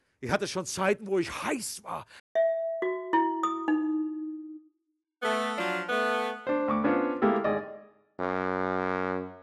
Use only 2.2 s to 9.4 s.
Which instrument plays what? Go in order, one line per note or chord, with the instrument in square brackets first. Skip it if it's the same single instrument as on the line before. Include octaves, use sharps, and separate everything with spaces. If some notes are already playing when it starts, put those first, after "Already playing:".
[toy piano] E5
F#4
E4
D#6
D#4
[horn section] A3 B3
F3 F#3 D4 F4
A3 B3
[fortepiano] D4 C5
D2 C#6 D6
B3 C#4 D4 F4 C5 C#5
G#3 A#3 E4 G4 A4
G#1 G#4 D5 D#5
[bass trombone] F#2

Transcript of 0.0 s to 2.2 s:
Ich hatte schon Zeiten, wo ich heiß war,